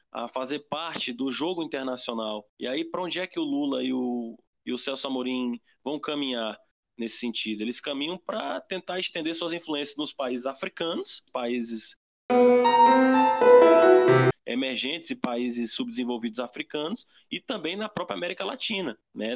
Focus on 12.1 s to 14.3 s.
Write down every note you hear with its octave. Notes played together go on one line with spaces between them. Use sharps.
B3
A#5
C4
A5
B4
E4
F#4
C3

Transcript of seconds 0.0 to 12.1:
a fazer parte do jogo internacional. E aí, para onde é que o Lula e o, e o Celso Amorim vão caminhar? nesse sentido. Eles caminham para tentar estender suas influências nos países africanos, países